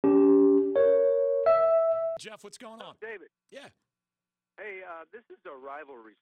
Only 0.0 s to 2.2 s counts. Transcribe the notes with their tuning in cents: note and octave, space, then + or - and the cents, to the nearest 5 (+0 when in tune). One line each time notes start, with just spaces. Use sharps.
C#4 +40 G4 +0
A#4 +0 C#5 +0
E5 -5 E6 +0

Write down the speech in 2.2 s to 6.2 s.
Jeff, what's going on? David. Yeah. Hey, uh, this is a rivalry